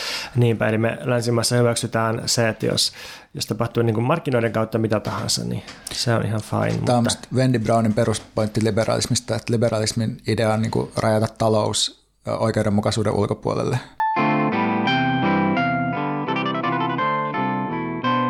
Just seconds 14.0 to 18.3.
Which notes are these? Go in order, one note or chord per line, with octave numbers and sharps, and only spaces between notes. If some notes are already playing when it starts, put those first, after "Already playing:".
Already playing: A5
D3 A3 C4 F4
A2 G3 B3
E2 C3 G5
G2 E3 G3 C4 E4
E2 C3 F5
D3 G3 B3
C3 E3 G3 A4
G4
D5
E5
C3 E3 B3 F4 D5
B4
A4
B4
D3 A3 D4 C5
C2 C3 G3 D4 F4 A4
E2 B2 A3 E4
B2 B3 D4 C5